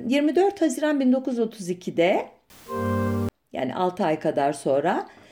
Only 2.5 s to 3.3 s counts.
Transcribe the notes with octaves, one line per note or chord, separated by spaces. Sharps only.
G2 G3 A#3 C5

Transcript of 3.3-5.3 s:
yani 6 ay kadar sonra